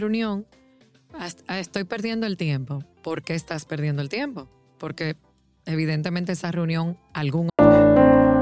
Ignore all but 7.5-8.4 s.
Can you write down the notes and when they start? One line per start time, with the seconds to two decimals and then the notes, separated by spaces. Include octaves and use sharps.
7.59 A1 A2 E3 D4
7.96 C4